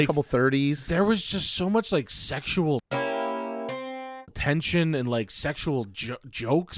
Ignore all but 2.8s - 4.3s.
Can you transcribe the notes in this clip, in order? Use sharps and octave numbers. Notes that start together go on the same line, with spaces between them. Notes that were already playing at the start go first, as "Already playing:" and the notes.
A#3 C#4 E4 G4
C4